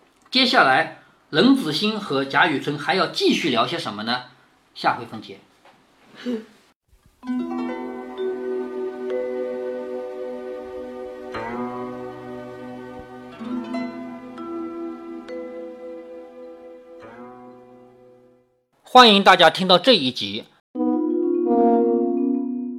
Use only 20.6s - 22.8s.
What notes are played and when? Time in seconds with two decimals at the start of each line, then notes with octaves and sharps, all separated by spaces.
20.75 B3 D#4
20.93 F4
21.10 F4
21.23 C#4
21.34 B3
21.46 A#3 B3
21.58 F4
21.70 C#4
21.82 B3
22.17 B3
22.35 B3